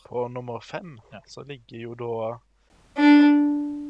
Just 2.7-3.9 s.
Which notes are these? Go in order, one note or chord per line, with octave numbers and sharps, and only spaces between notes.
D4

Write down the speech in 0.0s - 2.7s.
På nummer fem Ja. så ligger jo da